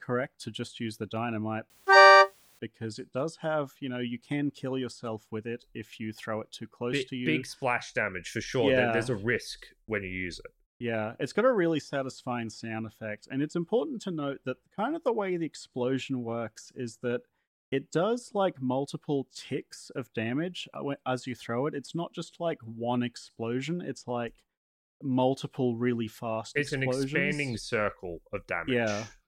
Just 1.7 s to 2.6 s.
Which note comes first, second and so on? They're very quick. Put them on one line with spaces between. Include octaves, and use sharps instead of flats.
G4 A#5 D5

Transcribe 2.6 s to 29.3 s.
because it does have, you know, you can kill yourself with it if you throw it too close B- to you. Big splash damage for sure. Yeah. There's a risk when you use it. Yeah, it's got a really satisfying sound effect. And it's important to note that kind of the way the explosion works is that it does like multiple ticks of damage uh, as you throw it. It's not just like one explosion. It's like multiple really fast. It's explosions. an expanding circle of damage. Yeah,